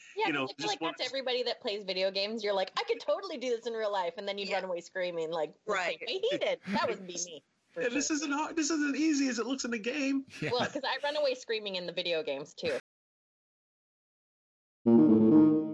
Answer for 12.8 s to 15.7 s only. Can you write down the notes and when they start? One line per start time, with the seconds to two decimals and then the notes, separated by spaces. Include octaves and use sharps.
14.87 A#2
14.98 D#3
15.09 A2
15.20 A2
15.31 D#3